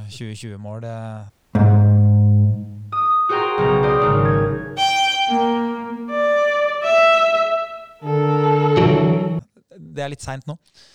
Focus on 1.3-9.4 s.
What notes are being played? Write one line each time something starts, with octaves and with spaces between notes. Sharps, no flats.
G#2
D#6
F#4 G#4 C5 G5 A#5 C6
B1 C#3 A#5
C5 D5 D#6
G#1 C#3
G#6
G5
A#3
D5
E5
D3 A4 A#4
E3 F#3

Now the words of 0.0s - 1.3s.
2020-mål. Det,